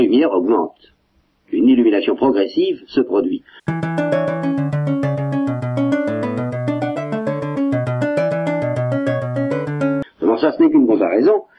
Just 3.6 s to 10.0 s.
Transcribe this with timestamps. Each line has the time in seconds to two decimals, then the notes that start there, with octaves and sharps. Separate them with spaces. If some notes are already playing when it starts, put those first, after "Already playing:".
3.68 E3
3.83 E3
3.98 D4
4.12 E3 C#5
4.28 E3
4.43 C#4
4.57 D3
4.73 D3
4.87 C#4
5.03 C#3 D5
5.17 C#3
5.32 C#4
5.47 B2
5.62 B2
5.77 C#4
5.92 D4
6.07 A2
6.23 B3
6.37 B2
6.52 B2
6.68 D4
6.82 D4 F#5
6.97 D3 E5
7.12 A3 E5
7.27 D3 C#5
7.42 D3
7.57 C#4
7.72 B2
7.87 B2
8.02 D4
8.17 E3 D5
8.31 E3
8.47 D4
8.62 B2
8.76 B2
8.92 C#4
9.07 B2 C#5
9.22 B2
9.36 C#4
9.51 D3 B4
9.67 D3
9.81 C#4